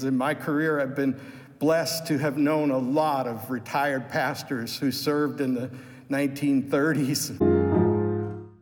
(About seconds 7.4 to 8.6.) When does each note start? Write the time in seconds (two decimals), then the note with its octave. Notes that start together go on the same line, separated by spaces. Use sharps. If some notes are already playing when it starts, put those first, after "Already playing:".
Already playing: F#2 D#3 G#3 F4
7.72 G#2 F3 G#3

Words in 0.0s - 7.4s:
In my career, I've been blessed to have known a lot of retired pastors who served in the 1930s and